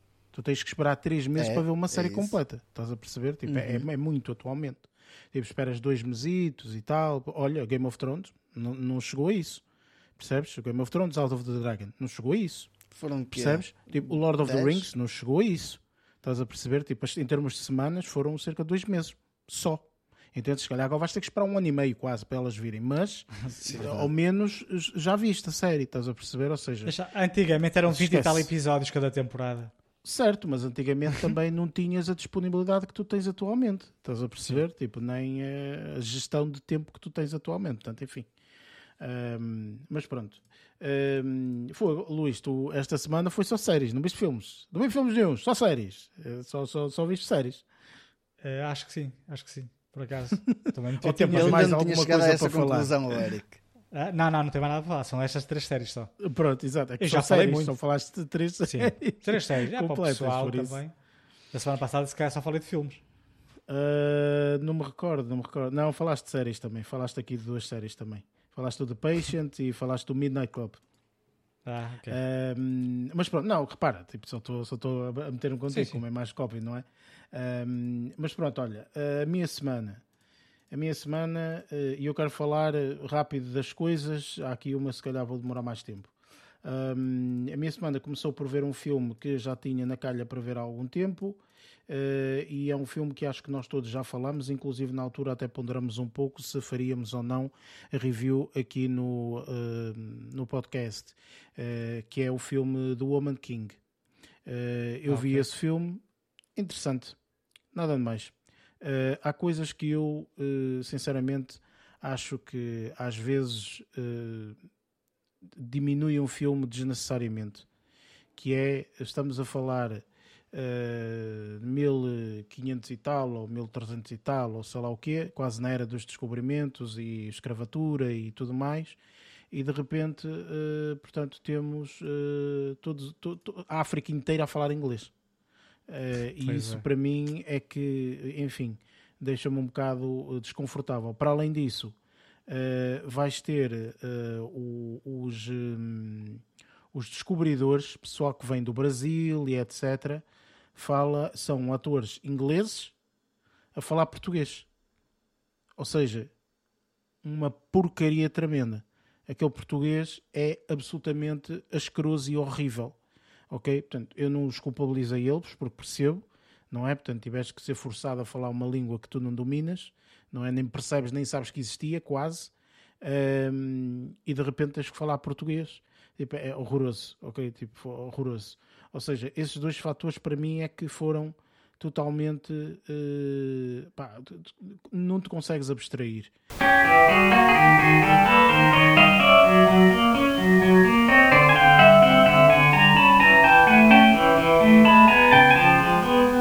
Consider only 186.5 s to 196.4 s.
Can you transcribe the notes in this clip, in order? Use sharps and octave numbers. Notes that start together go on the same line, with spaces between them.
C#4 G4
E3 G4
G3 F#4 G#4
A#3 F#4
G#4
D#3 G4
D#3 F#4 G#4
G3 G4 A4
A#3 A4 B4
D#3 A#4 C5
D#3 C#5 D#5
G3 D#5 F5
C#4 D5 E5
F#3
F#3
A#3
C#4
F#3
F#3
A#3
C4 C#5 D#5
D3 C5 D5
G#5
D3 F5 G5
G3 E5 F#5
C4 E5 F#5
D3 E5 F#5
D3 F#5 G#5
G3 G#5 A#5
C#4 A5 B5
E3 G#5 A#5
E3 G5 A5
A3 F#5 G#5
C#4 G5 A5
E3
E3
A3
G#3 A5 B5
B3 G#5 A#5
C#3 G5 A5
G#5
F3 G5 A5
G#3
B3